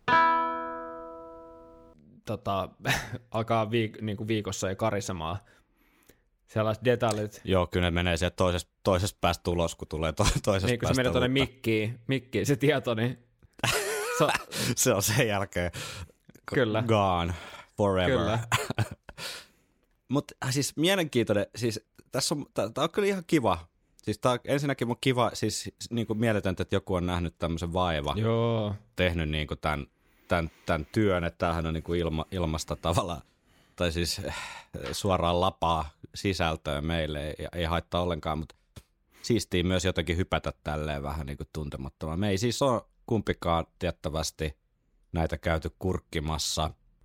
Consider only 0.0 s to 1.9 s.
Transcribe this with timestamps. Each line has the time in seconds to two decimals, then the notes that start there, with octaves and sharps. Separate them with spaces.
0.08 B3 E4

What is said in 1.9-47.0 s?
tota, alkaa viik- niin kuin viikossa jo karisemaan sellaiset detailit, Joo, kyllä ne menee sieltä toisesta, toisesta päästä ulos, kun tulee to, toisesta niin kun se päästä menee tuonne mikkiin, mikkiin, se tieto, niin se, on- Se on sen jälkeen Kyllä. gone forever. Kyllä. Mutta siis mielenkiintoinen, siis tässä on, tämä on kyllä ihan kiva. Siis tää on, ensinnäkin mun kiva, siis niin kuin mieletöntä, että joku on nähnyt tämmöisen vaiva, joo, tehnyt niin kuin tämän, tämän, tämän työn, että tämähän on niin kuin ilma, ilmasta tavalla, tai siis eh, suoraan lapaa sisältöä meille, ei, ei haittaa ollenkaan, mutta siistii myös jotenkin hypätä tälleen vähän niin kuin tuntemattomaan. Me ei siis ole kumpikaan tiettävästi näitä käyty kurkkimassa,